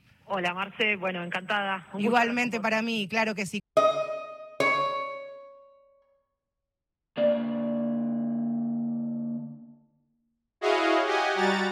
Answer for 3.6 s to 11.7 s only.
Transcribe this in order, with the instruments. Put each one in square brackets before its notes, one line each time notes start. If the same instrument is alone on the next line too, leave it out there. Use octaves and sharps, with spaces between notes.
[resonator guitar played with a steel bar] D#5
C#5
[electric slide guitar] D3 A#3 D5
[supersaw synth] E4 F#4 G#4 C#5 D#5 F5
G4 D#5 F#5 G#5
G3 F#4 A#5 A6